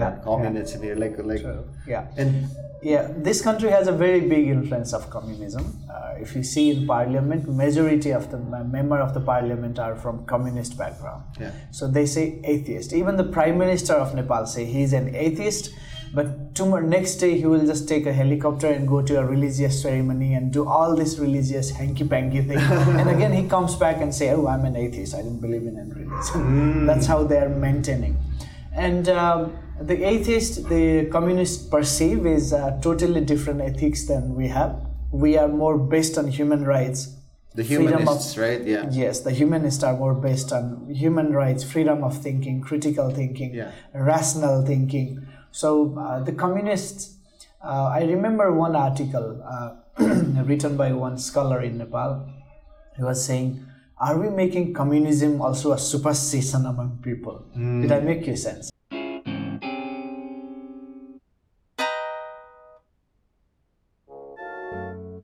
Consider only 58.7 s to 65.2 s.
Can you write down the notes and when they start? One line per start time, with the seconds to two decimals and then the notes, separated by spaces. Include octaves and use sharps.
58.91 C#4 E4 F4 G#4
59.26 C#2 G#2 E3 C4 C#4
59.62 C4 C#4 G4 G#4
61.78 B4 D#5 G5 A#5
64.08 C#2 C#3
64.37 D#2 A2 F#4 F5 A5 F6
64.72 F#2 A3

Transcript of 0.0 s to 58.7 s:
Yeah, communism here, like like, Yeah. and Yeah, this country has a very big influence of communism. Uh, if you see in parliament, majority of the member of the parliament are from communist background. Yeah. So they say atheist. Even the prime minister of Nepal say he's an atheist, but tomorrow next day he will just take a helicopter and go to a religious ceremony and do all this religious hanky panky thing. and again he comes back and say, "Oh, I'm an atheist. I don't believe in any religion." That's how they are maintaining. And um, the atheist, the communists perceive is a totally different ethics than we have. We are more based on human rights. the freedom of- humanists, right? Yeah. Yes, the humanists are more based on human rights, freedom of thinking, critical thinking, Yeah. rational thinking. So uh, the communists, uh, I remember one article uh, written by one scholar in Nepal. He was saying, "Are we making communism also a superstition among people?" Did I make you sense?